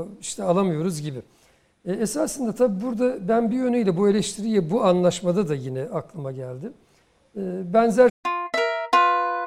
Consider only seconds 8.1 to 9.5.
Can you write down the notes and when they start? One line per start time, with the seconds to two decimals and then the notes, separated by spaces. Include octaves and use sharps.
8.25 F4
8.54 A#4 E5
8.93 F4 B4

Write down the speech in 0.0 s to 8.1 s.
işte alamıyoruz gibi. E, esasında tabii burada ben bir yönüyle bu eleştiriye bu anlaşmada da yine aklıma geldi. E, benzer